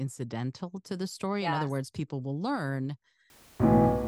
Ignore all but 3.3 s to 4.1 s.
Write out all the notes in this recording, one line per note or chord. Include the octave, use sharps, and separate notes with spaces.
B1 A2 E3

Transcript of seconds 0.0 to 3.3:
incidental to the story yes. in other words people will learn